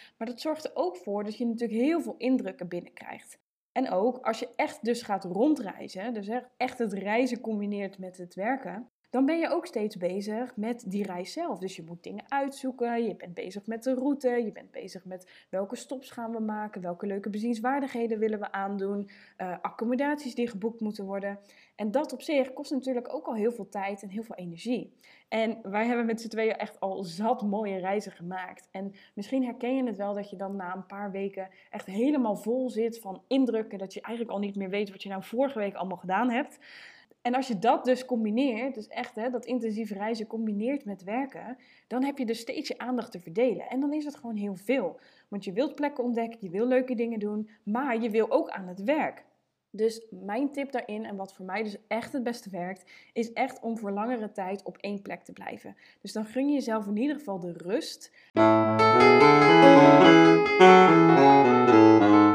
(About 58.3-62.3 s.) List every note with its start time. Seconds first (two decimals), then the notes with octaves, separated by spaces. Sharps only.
58.37 A2 E4
58.65 A2
58.79 A4
58.93 B2
59.00 G#4
59.20 D3 A4
59.42 G#4
59.48 E3
59.62 C#4
59.76 D3
59.83 E4
60.00 F#3
60.04 E3 G#4
60.25 G#4
60.46 G#4
60.60 F#3
60.67 A4
60.88 E3 G#4
61.09 F#4
61.16 C#3
61.30 G#4
61.43 B2
61.50 A4
61.67 B2
61.71 A2 G#4
62.00 G#2
62.13 A4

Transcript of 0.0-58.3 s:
Maar dat zorgt er ook voor dat je natuurlijk heel veel indrukken binnenkrijgt. En ook als je echt dus gaat rondreizen, dus echt het reizen combineert met het werken, dan ben je ook steeds bezig met die reis zelf. Dus je moet dingen uitzoeken, je bent bezig met de route, je bent bezig met welke stops gaan we maken, welke leuke bezienswaardigheden willen we aandoen, uh, accommodaties die geboekt moeten worden. En dat op zich kost natuurlijk ook al heel veel tijd en heel veel energie. En wij hebben met z'n tweeën echt al zat mooie reizen gemaakt. En misschien herken je het wel dat je dan na een paar weken echt helemaal vol zit van indrukken, dat je eigenlijk al niet meer weet wat je nou vorige week allemaal gedaan hebt. En als je dat dus combineert, dus echt hè, dat intensieve reizen combineert met werken, dan heb je dus steeds je aandacht te verdelen. En dan is het gewoon heel veel. Want je wilt plekken ontdekken, je wil leuke dingen doen, maar je wil ook aan het werk. Dus mijn tip daarin, en wat voor mij dus echt het beste werkt, is echt om voor langere tijd op één plek te blijven. Dus dan gun je jezelf in ieder geval de rust